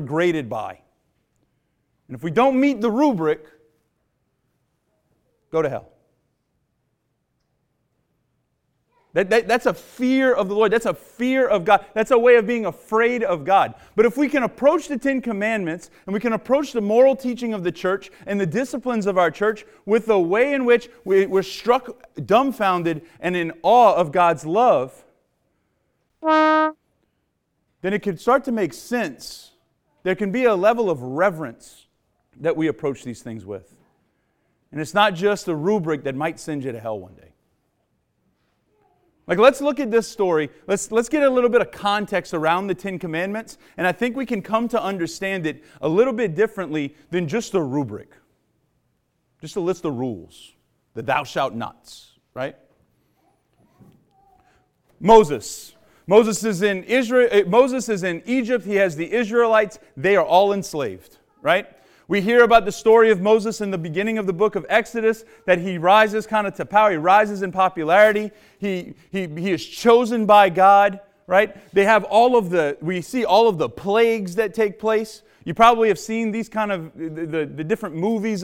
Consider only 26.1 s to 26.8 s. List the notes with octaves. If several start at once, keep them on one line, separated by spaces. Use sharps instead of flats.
D#4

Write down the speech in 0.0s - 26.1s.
graded by. And if we don't meet the rubric, go to hell. That, that, that's a fear of the Lord. That's a fear of God. That's a way of being afraid of God. But if we can approach the Ten Commandments and we can approach the moral teaching of the church and the disciplines of our church with the way in which we, we're struck dumbfounded and in awe of God's love,